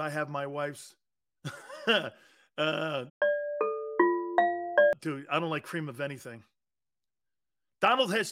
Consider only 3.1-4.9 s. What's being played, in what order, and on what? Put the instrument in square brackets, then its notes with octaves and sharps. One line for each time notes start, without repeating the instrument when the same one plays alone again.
[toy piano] D5
A4
F4
F5
D5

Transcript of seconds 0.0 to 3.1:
I have my wife's? uh,